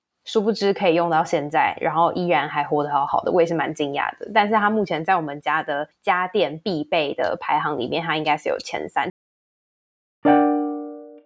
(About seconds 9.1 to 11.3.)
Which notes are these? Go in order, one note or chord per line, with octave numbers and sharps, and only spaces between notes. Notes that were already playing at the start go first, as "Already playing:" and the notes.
D4 A#4 D5 D#5 F#5 G5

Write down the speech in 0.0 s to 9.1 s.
殊不知可以用到现在，然后依然还活得好好的，我也是蛮惊讶的。但是它目前在我们家的家电必备的排行里面，它应该是有前三。